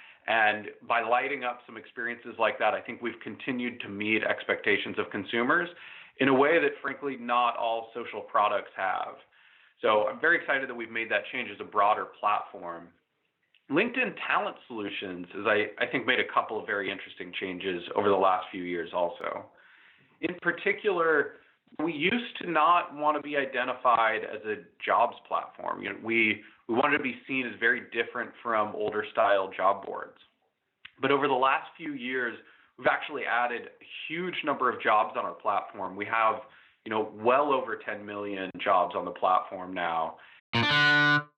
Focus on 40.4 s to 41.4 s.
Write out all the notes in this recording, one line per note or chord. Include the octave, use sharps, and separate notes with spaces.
A#2
D4
D3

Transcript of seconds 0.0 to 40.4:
And by lighting up some experiences like that, I think we've continued to meet expectations of consumers in a way that, frankly, not all social products have. So I'm very excited that we've made that change as a broader platform. LinkedIn Talent Solutions is, I, I think, made a couple of very interesting changes over the last few years also. In particular, we used to not want to be identified as a jobs platform. You know, we, we wanted to be seen as very different from older style job boards. But over the last few years, We've actually added a huge number of jobs on our platform. We have, you know, well over 10 million jobs on the platform now.